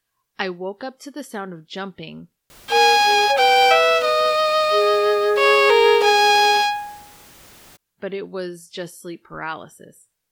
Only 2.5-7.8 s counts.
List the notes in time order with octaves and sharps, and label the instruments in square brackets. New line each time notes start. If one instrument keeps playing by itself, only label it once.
[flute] A#4 [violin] G#5
[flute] G#4
C#5
[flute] B4 [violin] G5
[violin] E5
D#5
[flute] G#4
[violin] C#5
A#4
G#5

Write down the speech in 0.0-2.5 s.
I woke up to the sound of jumping,